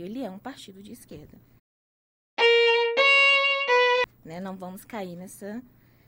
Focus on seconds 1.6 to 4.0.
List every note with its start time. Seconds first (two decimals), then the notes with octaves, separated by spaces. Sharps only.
2.38 A#4
2.97 C#5
3.68 B4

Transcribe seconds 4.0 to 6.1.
né? Não vamos cair nessa